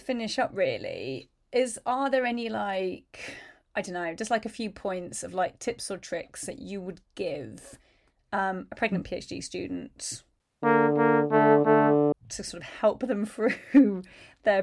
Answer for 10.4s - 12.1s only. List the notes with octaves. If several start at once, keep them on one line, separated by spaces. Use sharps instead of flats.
D3 A#3
A#3
D3 A3
D3 A3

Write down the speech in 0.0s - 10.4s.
finish up really is are there any like I don't know, just like a few points of like tips or tricks that you would give um, a pregnant PhD student